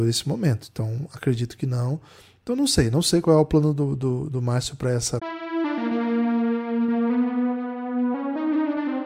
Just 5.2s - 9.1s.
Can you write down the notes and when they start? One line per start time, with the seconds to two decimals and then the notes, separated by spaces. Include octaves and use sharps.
5.22 E4
5.64 D4
5.78 A#3
5.91 A#3
6.88 A#3
7.10 B3
8.14 C#4
8.36 D#4
8.52 D4
8.56 D#4
8.66 D4
8.77 D4
8.87 C4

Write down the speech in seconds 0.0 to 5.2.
nesse momento. Então, acredito que não. Então não sei, não sei qual é o plano do, do, do Márcio para essa